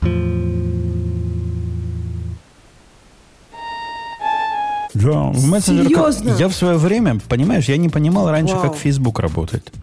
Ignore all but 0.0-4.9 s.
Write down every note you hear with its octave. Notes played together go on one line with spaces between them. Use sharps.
E2 A2 F3
A#5
G#5 A5
G#5